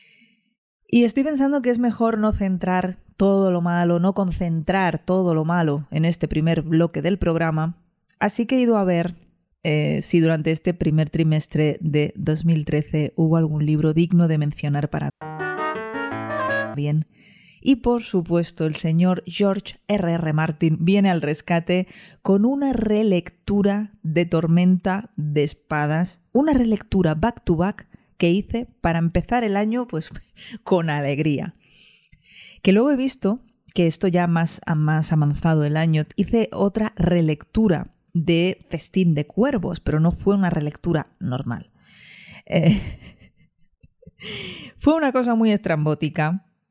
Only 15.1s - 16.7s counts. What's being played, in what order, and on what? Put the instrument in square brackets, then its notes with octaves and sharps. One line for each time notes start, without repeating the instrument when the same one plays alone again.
[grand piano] D#3
[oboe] D4 [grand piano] F#4
[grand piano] A3 [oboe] D#4
[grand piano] A3
[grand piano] C#4 [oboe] A#4
[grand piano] A2
[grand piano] D#4 [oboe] D5
[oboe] C5
[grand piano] A2 [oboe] C#5